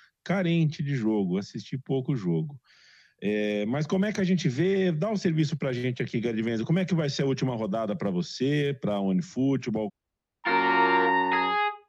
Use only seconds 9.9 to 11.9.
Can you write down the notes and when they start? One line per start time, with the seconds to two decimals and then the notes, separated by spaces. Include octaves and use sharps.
10.47 F#2 F4 A#4 A5 A#5
11.33 G#4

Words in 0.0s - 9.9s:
carente de jogo, assisti pouco jogo. É, mas como é que a gente vê? Dá um serviço para a gente aqui, Gardivenza. Como é que vai ser a última rodada para você, para a Unifutebol?